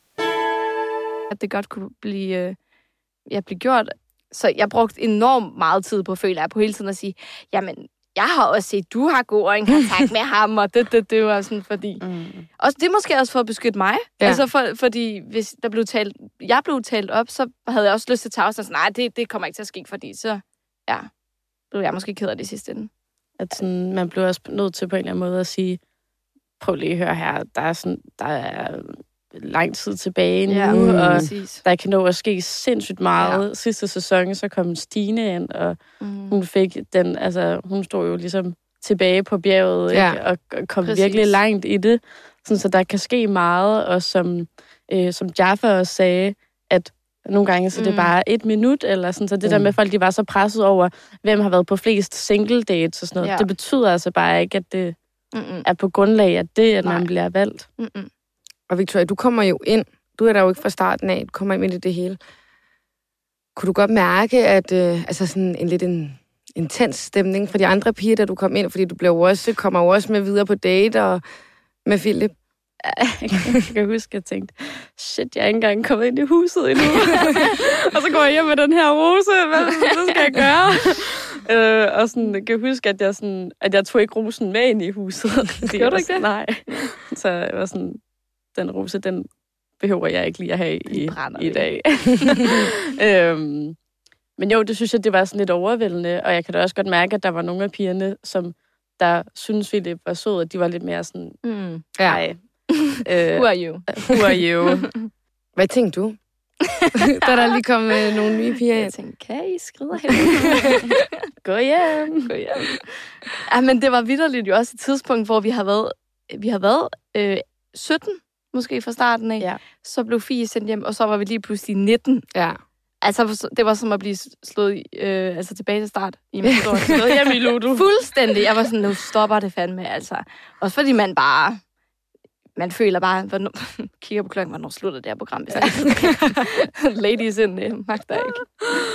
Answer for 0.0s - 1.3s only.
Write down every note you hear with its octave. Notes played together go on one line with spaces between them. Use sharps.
E4 A4 D5 A5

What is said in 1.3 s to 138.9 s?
at det godt kunne blive, øh, ja, blive gjort. Så jeg brugte enormt meget tid på, føler jeg, på hele tiden at sige, jamen, jeg har også set, du har god en kontakt med ham, og det, det, det var sådan, fordi... mm. Også, det er måske også for at beskytte mig. Ja. Altså for, fordi hvis der blev talt, jeg blev talt op, så havde jeg også lyst til at tage afstand. Nej, det, det kommer ikke til at ske, fordi så ja, blev jeg måske ked af det sidste ende. at sådan, man bliver også nødt til på en eller anden måde at sige, prøv lige at høre her, der er, sådan, der er lang tid tilbage nu, Ja, og præcis. der kan nå at ske sindssygt meget. Ja. Sidste sæson, så kom Stine ind, og Mm. hun fik den, altså hun stod jo ligesom tilbage på bjerget, Ja. ikke? og kom Præcis. Virkelig langt i det. Sådan, så der kan ske meget, og som, øh, som Jaffa også sagde, at nogle gange så er det Mm. bare et minut, eller sådan, så det mm. der Mm. med, at folk de var så presset over, hvem har været på flest single dates og sådan noget, Ja. det betyder altså bare ikke, at det Mm-mm. er på grundlag af det, at Nej. man bliver valgt. Mm-mm. Og Victoria, du kommer jo ind. Du er der jo ikke fra starten af. Du kommer ind i det hele. Kunne du godt mærke, at øh, altså sådan en lidt en intens stemning fra de andre piger, da du kom ind? Fordi du blev også, kommer jo også med videre på date og med Philip. jeg kan huske, at jeg tænkte, shit, jeg er ikke engang kommet ind i huset endnu. og så går jeg hjem med den her rose, hvad, hvad skal jeg gøre? Øh, og sådan, jeg kan huske, at jeg, sådan, at jeg tog ikke rosen med ind i huset. Fordi Gjorde du jeg ikke det? Nej. Så jeg var sådan, den rose, den behøver jeg ikke lige at have i, i dag. øhm, men jo, det synes jeg, det var sådan lidt overvældende, og jeg kan da også godt mærke, at der var nogle af pigerne, som der synes Philip var sød, at de var lidt mere sådan, mm. ja. øh, who are you? Who are you? Hvad tænkte du? da der lige kom øh, nogle nye piger Jeg tænkte, kan I skride hen? Gå hjem. Gå hjem. Ja, men det var vidderligt jo også et tidspunkt, hvor vi har været, vi har været øh, 17, måske fra starten af. Ja. Så blev Fie sendt hjem, og så var vi lige pludselig 19. Ja. Altså, det var som at blive slået øh, altså, tilbage til start i min Slået hjem i Ludo. Fuldstændig. Jeg var sådan, nu stopper det fandme, altså. Også fordi man bare man føler bare, hvornår, kigger på klokken, hvornår slutter det her program, hvis Ladies in, det magter ikke.